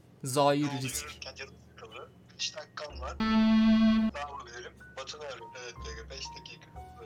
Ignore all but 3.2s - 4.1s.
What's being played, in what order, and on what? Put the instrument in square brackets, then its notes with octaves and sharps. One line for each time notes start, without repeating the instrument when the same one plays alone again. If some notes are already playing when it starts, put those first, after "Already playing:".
Already playing: [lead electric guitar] A3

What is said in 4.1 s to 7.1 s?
Ne yapabilirim? Diyor. 5 dakika.